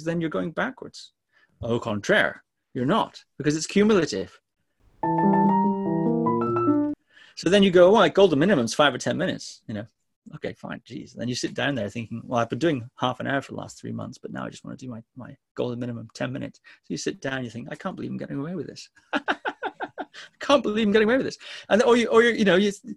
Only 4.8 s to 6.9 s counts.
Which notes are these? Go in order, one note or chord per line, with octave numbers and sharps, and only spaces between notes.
E3 A5
A5
G3
A5
G3
A#5
G3
E3
A#3
A#2 B5
E6
A#2
E6
D4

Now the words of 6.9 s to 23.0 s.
So then you go, well, like golden minimum's five or 10 minutes, you know, okay, fine, geez. then you sit down there thinking, well, I've been doing half an hour for the last three months, but now I just want to do my, my golden minimum 10 minutes. So you sit down, you think, I can't believe I'm getting away with this. I can't believe I'm getting away with this. And or you, or you, you know, you,